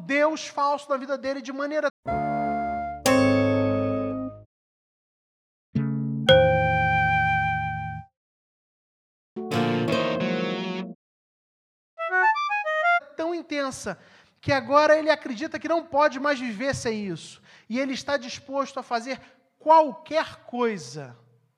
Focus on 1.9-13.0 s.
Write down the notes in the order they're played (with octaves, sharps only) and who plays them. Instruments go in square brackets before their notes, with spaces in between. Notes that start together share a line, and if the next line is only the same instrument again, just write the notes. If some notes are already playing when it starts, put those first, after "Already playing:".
[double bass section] D2 [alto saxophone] F5
[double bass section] G#1 G#2 [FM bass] C4 [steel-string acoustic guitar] A4 C#5 [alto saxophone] D#5
[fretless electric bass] C#3 A3
[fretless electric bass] E2 A2 D#3 [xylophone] C5 [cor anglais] G5
[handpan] A3 F#4
[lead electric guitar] A#2 [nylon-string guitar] D3 F3 A#3
[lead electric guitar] E2 D#4 [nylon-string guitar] D#3 C5 [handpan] A#3 E4 C#5
[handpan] F3 G#3 A#3 [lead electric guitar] F#3
[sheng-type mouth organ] E5
F#4
A5
D6
G#5
D#5
F5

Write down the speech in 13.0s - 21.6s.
tão intensa que agora ele acredita que não pode mais viver sem isso. E ele está disposto a fazer qualquer coisa,